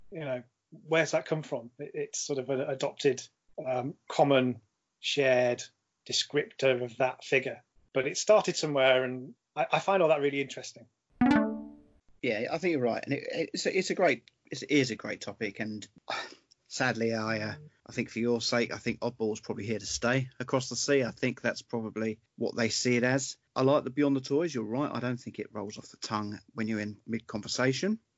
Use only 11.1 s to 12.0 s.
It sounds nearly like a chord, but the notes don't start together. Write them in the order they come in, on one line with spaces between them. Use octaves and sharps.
B3 C#4 D4 A3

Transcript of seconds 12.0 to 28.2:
Yeah, I think you're right, and it, it's it's a great it is a great topic, and sadly, I uh, I think for your sake, I think Oddball's probably here to stay across the sea. I think that's probably what they see it as. I like the Beyond the Toys. You're right. I don't think it rolls off the tongue when you're in mid conversation.